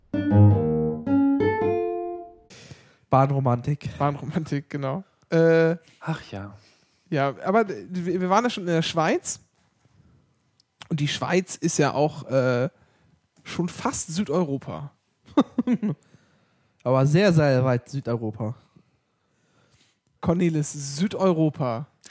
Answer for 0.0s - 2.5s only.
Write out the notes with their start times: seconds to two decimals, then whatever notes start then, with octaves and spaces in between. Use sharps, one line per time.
0.14 D4
0.30 G#2
0.51 D#2
1.07 C#4
1.40 A4
1.61 F4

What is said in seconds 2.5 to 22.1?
Bahnromantik. Bahnromantik, genau. Äh, Ach ja. Ja, aber wir waren ja schon in der Schweiz. Und die Schweiz ist ja auch äh, schon fast Südeuropa. Aber sehr, sehr weit Südeuropa. Cornelis, Südeuropa.